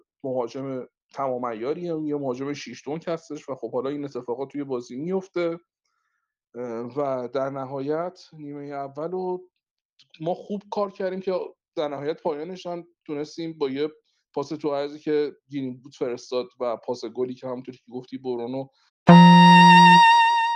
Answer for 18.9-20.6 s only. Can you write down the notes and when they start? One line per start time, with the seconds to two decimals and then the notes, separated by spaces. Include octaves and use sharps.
19.09 F3 A#5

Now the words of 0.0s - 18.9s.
مهاجم تمام عیاریه یه مهاجم شیش دونک هستش و خب حالا این اتفاقات توی بازی میفته و در نهایت نیمه اول رو ما خوب کار کردیم که در نهایت پایانش هم تونستیم با یه پاس تو عرضی که گیرین بود فرستاد و پاس گلی که همونطوری که گفتی برونو